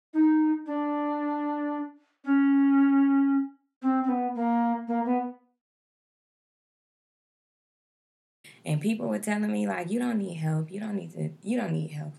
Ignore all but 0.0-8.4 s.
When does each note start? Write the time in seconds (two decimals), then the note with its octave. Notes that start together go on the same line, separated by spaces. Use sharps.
0.14 D#4
0.66 D4
2.24 C#4
3.82 C4
4.03 C4
4.09 B3
4.35 A#3
4.88 A#3
5.05 B3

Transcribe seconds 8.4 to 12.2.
And people were telling me, like, you don't need help. You don't need to, you don't need help.